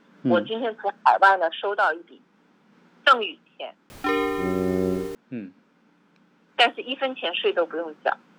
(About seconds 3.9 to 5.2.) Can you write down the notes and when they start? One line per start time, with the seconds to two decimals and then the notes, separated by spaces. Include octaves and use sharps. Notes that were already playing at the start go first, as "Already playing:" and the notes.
4.04 D4 G4 A#4
4.38 F#2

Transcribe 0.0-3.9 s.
我今天从海外呢收到一笔赠与钱，